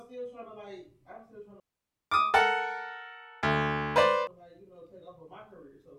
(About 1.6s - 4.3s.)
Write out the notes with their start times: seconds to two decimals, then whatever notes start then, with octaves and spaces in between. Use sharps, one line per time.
2.11 D6 D#6
2.34 A4 A#4 F#5
3.43 D2
3.96 B4 C5 D5